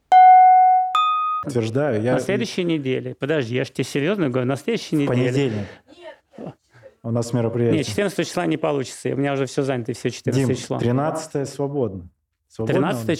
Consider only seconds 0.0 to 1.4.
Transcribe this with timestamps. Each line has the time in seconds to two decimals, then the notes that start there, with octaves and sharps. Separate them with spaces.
0.12 F#5
0.95 D#6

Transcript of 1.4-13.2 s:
Подтверждаю. Я На следующей неделе. Подожди, я же тебе серьезно говорю, на следующей в неделе. понедельник. У нас мероприятие. Нет, 14 числа не получится. У меня уже все занято, все 14 Дим, число. 13 свободно. Свободно 13 у нас?